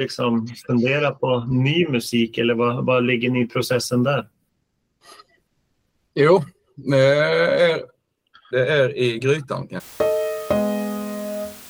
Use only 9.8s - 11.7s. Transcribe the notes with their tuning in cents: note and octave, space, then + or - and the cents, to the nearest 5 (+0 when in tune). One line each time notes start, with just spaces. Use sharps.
A4 +0 D#5 +0
G#3 +0 B3 +20 D#5 +0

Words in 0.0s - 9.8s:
liksom fundera på ny musik eller vad, vad ligger ni i processen där? Jo, det är, det är i grytan kan